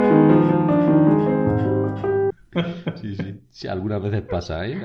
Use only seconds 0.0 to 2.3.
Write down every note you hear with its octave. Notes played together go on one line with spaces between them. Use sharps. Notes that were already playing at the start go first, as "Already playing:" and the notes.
Already playing: G#3 B3
D#3
F3
F3
D4
D#3
G#3
C4
G#2
G3
G4
G4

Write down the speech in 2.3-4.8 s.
Sí, sí, sí. algunas veces pasa, ¿eh?